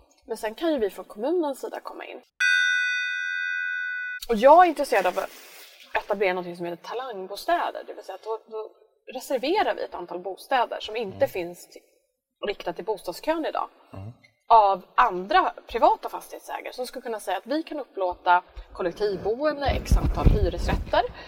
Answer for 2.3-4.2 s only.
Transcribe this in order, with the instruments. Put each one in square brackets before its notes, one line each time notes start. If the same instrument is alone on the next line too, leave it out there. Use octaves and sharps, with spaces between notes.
[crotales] F#6 G6 B6 D#7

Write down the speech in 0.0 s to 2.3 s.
Men sen kan ju vi från kommunens sida komma in.